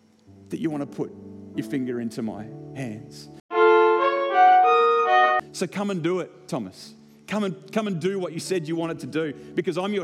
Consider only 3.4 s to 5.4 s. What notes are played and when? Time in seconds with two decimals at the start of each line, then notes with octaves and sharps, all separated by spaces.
3.52 F4 A4
3.99 C#5
4.30 G4 F#5
4.61 A#4 D#6
5.05 F#4 D#5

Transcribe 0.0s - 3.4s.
that you want to put your finger into my hands.